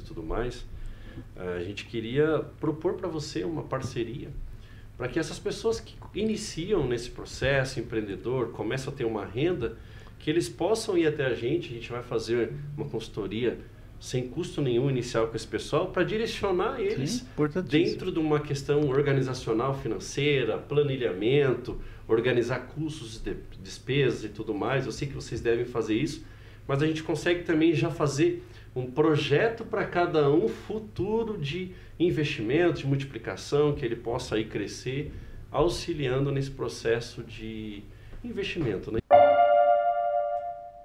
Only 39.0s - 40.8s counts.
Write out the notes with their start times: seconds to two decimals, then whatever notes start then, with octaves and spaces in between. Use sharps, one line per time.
39.11 D5 F5